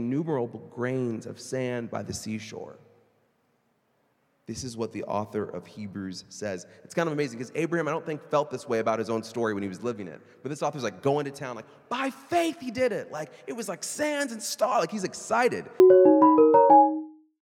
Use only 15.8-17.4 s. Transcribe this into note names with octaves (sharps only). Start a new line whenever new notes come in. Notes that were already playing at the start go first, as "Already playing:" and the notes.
Already playing: F#4
C#5
D#4
D#4 B5
A#4
C#5 A#5
D#4 G#5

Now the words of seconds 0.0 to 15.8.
innumerable grains of sand by the seashore. This is what the author of Hebrews says. It's kind of amazing because Abraham, I don't think, felt this way about his own story when he was living it. But this author's like going to town, like, by faith he did it. Like, it was like sands and stars. Like, he's excited.